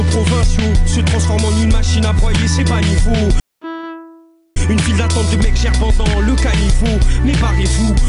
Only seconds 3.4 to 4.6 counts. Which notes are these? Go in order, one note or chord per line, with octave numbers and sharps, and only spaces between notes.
E4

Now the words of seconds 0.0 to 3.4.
aux provinciaux Se transforme en une machine à broyer ses bas niveaux